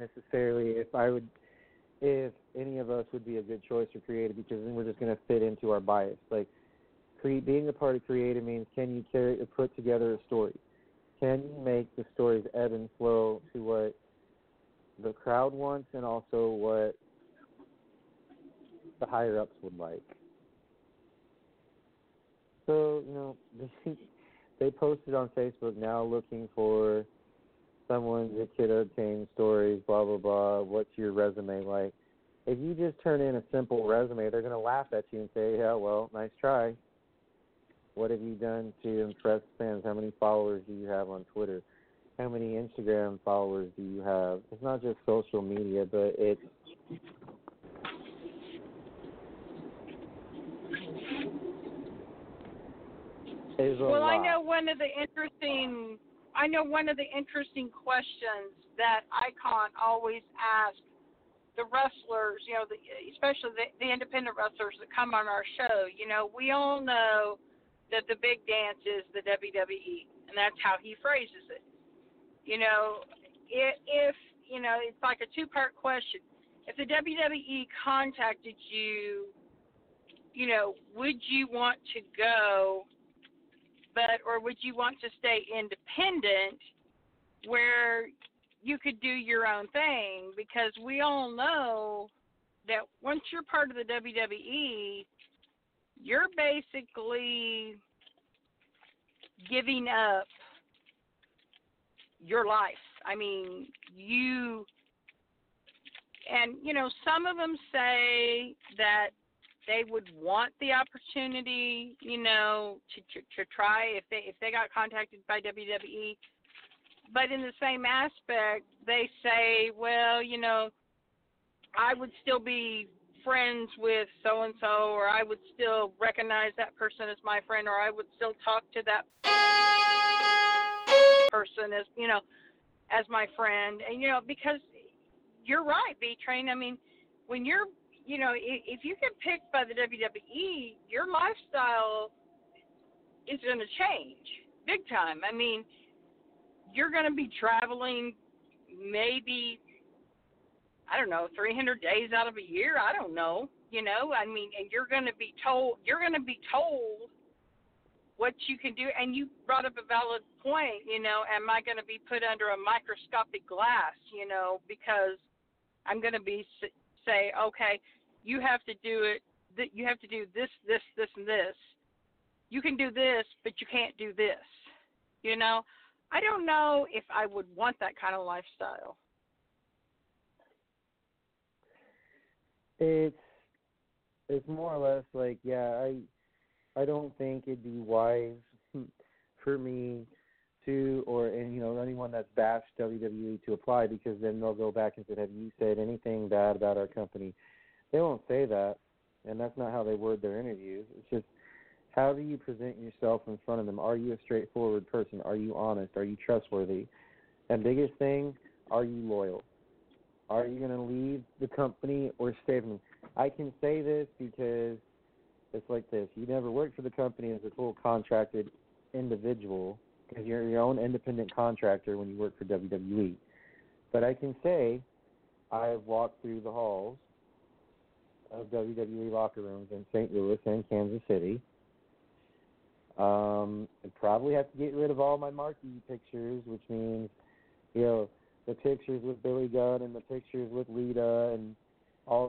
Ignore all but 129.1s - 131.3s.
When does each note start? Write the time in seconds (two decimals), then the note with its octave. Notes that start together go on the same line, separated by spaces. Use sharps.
129.24 G#4
130.21 G#4
130.87 C#5